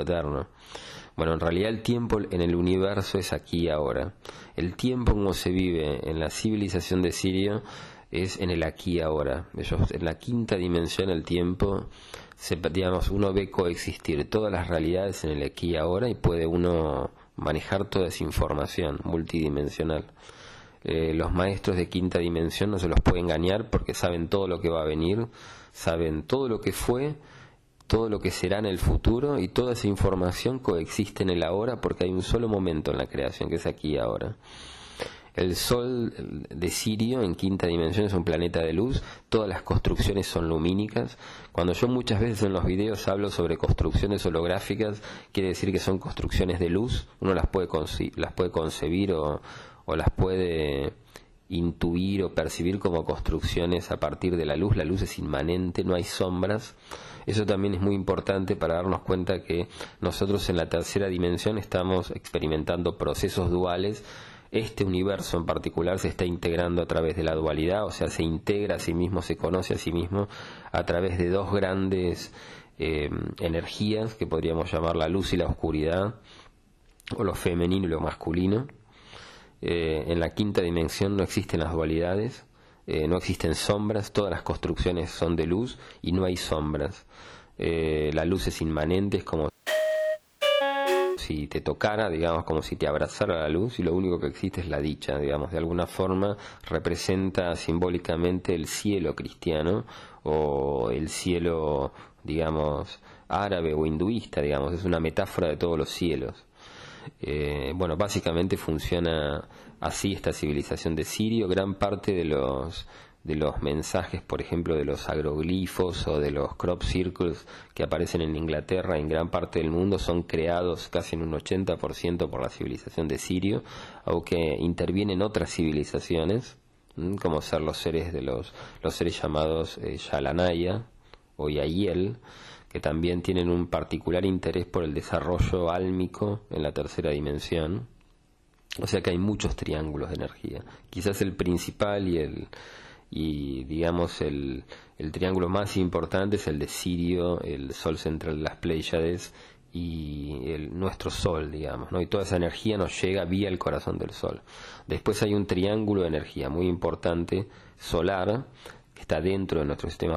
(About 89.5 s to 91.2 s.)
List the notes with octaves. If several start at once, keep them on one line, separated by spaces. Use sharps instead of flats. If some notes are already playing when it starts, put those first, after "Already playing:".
D#5
C#5 D5
C#4
F#4